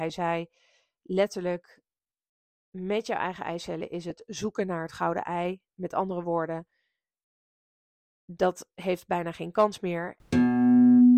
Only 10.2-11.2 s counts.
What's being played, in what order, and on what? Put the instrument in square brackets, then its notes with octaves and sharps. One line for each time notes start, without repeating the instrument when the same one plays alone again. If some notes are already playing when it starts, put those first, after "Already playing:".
[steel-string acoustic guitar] B2